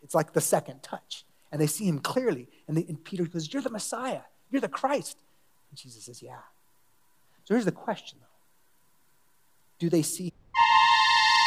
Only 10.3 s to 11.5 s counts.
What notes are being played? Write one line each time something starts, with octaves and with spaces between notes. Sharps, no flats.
A5 A#5 C6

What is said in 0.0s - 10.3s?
It's like the second touch. And they see him clearly. And, they, and Peter goes, You're the Messiah. You're the Christ. And Jesus says, Yeah. So here's the question, though Do they see